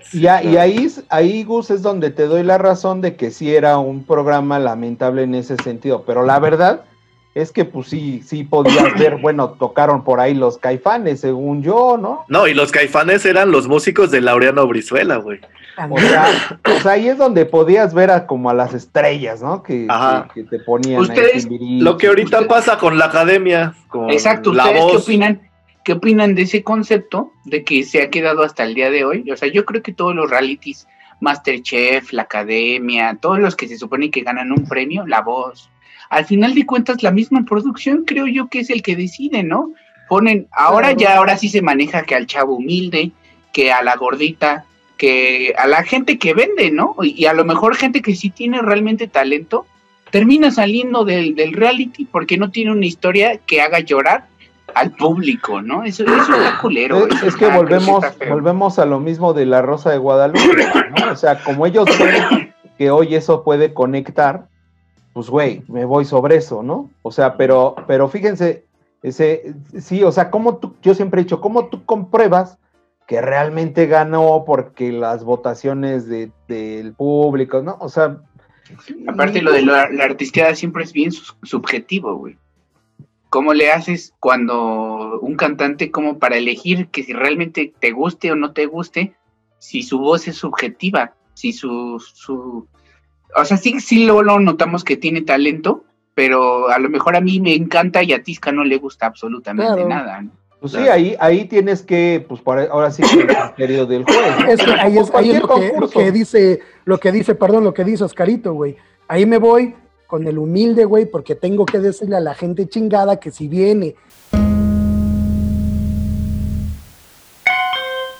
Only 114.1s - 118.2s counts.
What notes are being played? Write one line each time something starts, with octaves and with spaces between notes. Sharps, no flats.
D1 G1 E2 G#3
F#5 C6
C5 C6